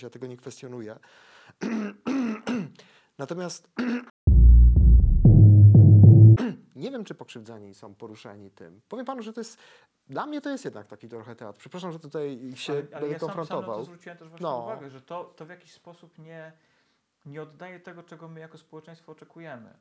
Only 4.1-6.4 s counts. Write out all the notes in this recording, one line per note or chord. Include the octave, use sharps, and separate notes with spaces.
A#1
A#1
D1
G#2
G#2
A2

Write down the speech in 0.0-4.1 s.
ja tego nie kwestionuję. Natomiast